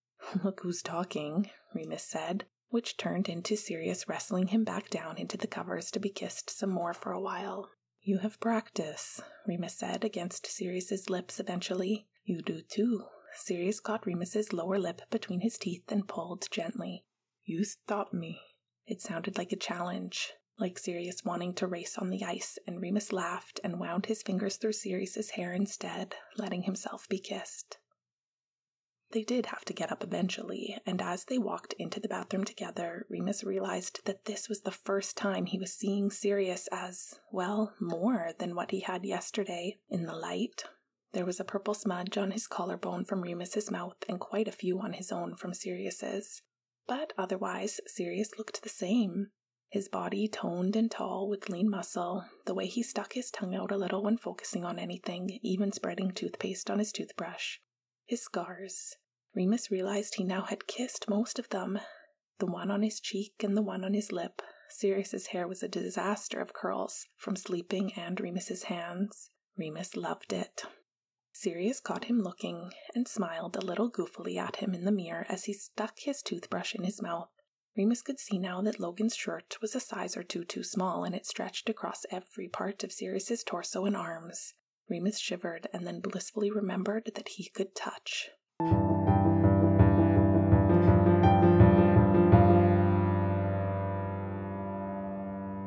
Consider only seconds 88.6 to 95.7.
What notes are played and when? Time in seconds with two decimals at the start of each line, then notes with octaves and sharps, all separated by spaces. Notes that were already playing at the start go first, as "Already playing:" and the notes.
Already playing: E3 A5
88.71 G2
88.89 E3
89.07 G2 G5
89.25 E3
89.44 G2
89.62 E3
89.79 G2
89.98 E3
90.16 G2
90.34 E3
90.52 G2
90.69 F3
90.87 G2
91.06 F3
91.23 G2 G5
91.42 F3
91.60 G2
91.78 F3
91.96 G2
92.14 F3
92.32 G2 F5
92.50 F3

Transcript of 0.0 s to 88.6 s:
Look who's talking, Remus said, which turned into Sirius wrestling him back down into the covers to be kissed some more for a while. You have practice, Remus said against Sirius's lips eventually. You do too. Sirius caught Remus's lower lip between his teeth and pulled gently. You stop me. It sounded like a challenge, like Sirius wanting to race on the ice, and Remus laughed and wound his fingers through Sirius's hair instead, letting himself be kissed. They did have to get up eventually, and as they walked into the bathroom together, Remus realized that this was the first time he was seeing Sirius as, well, more than what he had yesterday in the light, there was a purple smudge on his collarbone from Remus's mouth and quite a few on his own from Sirius's. But otherwise, Sirius looked the same. His body toned and tall with lean muscle, the way he stuck his tongue out a little when focusing on anything, even spreading toothpaste on his toothbrush. His scars. Remus realized he now had kissed most of them. The one on his cheek and the one on his lip. Sirius's hair was a disaster of curls from sleeping and Remus's hands. Remus loved it. Sirius caught him looking and smiled a little goofily at him in the mirror as he stuck his toothbrush in his mouth. Remus could see now that Logan's shirt was a size or two too small and it stretched across every part of Sirius's torso and arms. Remus shivered and then blissfully remembered that he could touch.